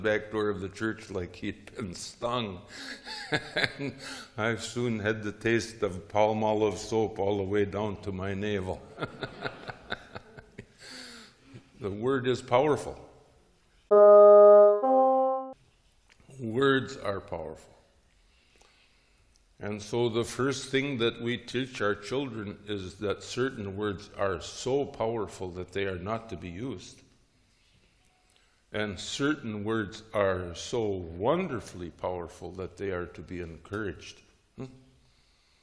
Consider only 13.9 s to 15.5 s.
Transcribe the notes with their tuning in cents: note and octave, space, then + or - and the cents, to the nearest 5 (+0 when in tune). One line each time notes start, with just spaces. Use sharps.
G#3 -10
C4 +10